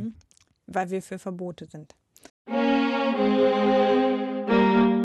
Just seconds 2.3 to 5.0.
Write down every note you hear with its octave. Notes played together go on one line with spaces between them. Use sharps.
A#3 C#4
G#3 C4
G3 A#3